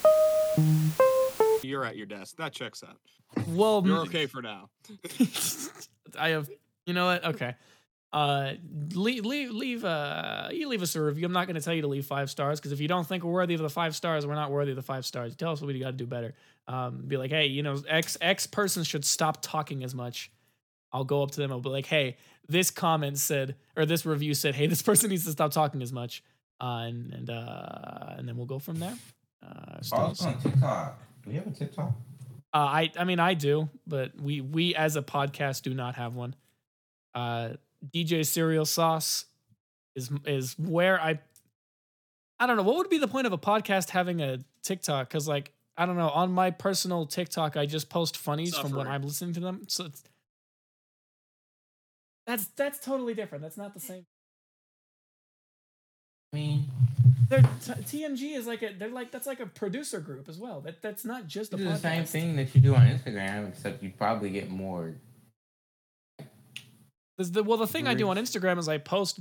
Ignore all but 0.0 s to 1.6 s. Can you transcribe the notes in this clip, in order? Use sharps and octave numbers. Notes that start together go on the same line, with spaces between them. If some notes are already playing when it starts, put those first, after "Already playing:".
D#5
D#3
C5
A4